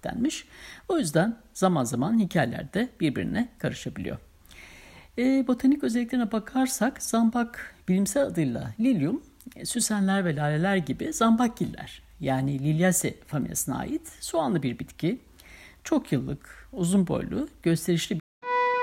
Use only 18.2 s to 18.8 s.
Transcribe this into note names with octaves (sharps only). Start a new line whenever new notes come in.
B4